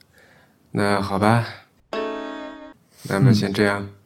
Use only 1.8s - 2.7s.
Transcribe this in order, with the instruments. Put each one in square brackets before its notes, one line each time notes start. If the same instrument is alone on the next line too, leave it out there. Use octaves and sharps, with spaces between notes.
[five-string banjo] A3 [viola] C#4 D#4 [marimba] F#4 G#4 A4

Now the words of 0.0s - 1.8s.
那好吧，